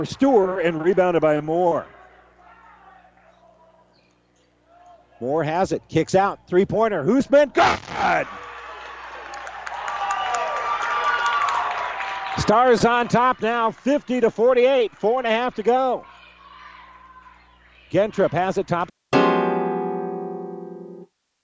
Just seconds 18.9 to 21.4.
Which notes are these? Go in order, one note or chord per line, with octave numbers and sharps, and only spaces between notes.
F3 F#3 G#3 B3 C#4 G4